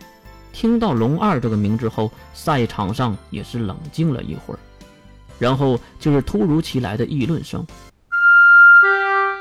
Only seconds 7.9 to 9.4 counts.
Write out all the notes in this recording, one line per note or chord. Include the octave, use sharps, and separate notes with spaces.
F6
G4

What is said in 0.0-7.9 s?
听到龙二这个名字后，赛场上也是冷静了一会儿，然后就是突如其来的议论声，